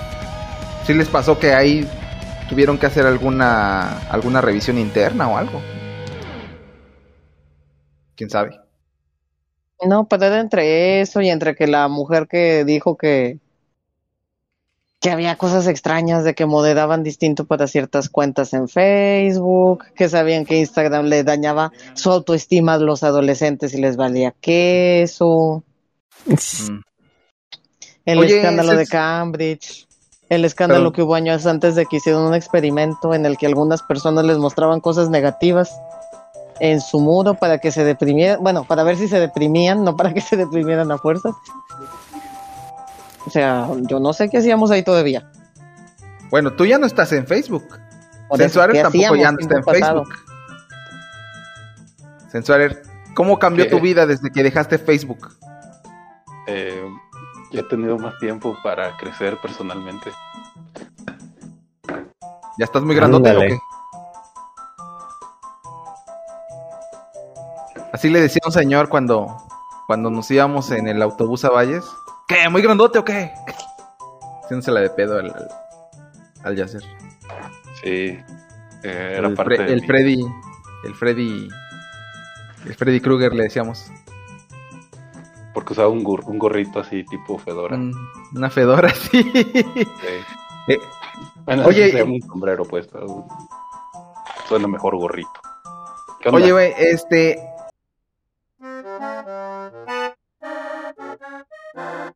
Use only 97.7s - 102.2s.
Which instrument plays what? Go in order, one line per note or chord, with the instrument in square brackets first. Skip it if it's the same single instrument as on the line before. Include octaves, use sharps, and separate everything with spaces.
[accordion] C4
G3
A3 C#4
G3
A#2
B3 B4 F#5 A5
C#4 D#4 D5 D#5
B2 C#4 A4
C#4 C#5
D#5
E3 C4 D4 F4 B4 C5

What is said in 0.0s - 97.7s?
¿Sí les pasó que ahí tuvieron que hacer alguna alguna revisión interna o algo? ¿Quién sabe? No, pero era entre eso y entre que la mujer que dijo que que había cosas extrañas de que moderaban distinto para ciertas cuentas en Facebook, que sabían que Instagram le dañaba su autoestima a los adolescentes y les valía queso. Mm. El escándalo de Cambridge. El escándalo que hubo años antes de que hicieron un experimento en el que algunas personas les mostraban cosas negativas en su muro para que se deprimieran, bueno, para ver si se deprimían, no para que se deprimieran a fuerzas. O sea, yo no sé qué hacíamos ahí todavía. Bueno, tú ya no estás en Facebook. Sensuarer tampoco ya no está en Facebook. Sensuarer, ¿cómo cambió tu vida desde que dejaste Facebook? Eh, ya he tenido más tiempo para crecer personalmente. ¿Ya estás muy grandote o qué? Así le decía un señor cuando, cuando nos íbamos en el autobús a Valles. ¿Qué? ¿Muy grandote o qué? Haciéndose la de pedo al, al, Yacer. Sí. Eh, era el, parte el Freddy. El Freddy. El Freddy Krueger le decíamos. Porque usaba un, un gorrito así, tipo Fedora. una Fedora, sí. sí. Eh, bueno, oye. un sombrero, pues. Suena mejor gorrito. Oye, güey, este.